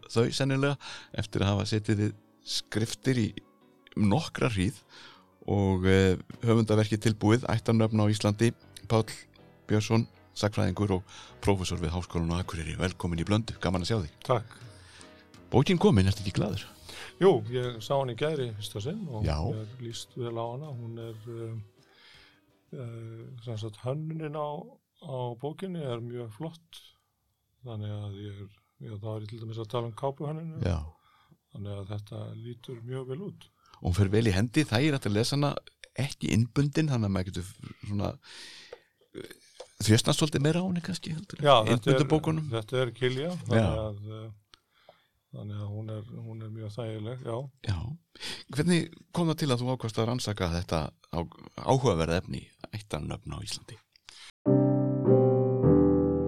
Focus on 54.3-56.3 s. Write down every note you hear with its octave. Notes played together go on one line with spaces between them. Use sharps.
C3 G3 D4
B2 G3 C4
E2 D3 G3